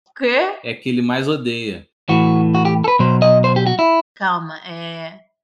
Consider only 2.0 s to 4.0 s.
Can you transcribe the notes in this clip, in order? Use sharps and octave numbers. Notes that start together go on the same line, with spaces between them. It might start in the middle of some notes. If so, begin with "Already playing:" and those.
A2 E3 F#4
F#4
G4
A4
B4
B2 F#3 C5
D#5
C5
G4
F#4
E4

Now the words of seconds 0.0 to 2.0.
Quê? É aquele mais odeia.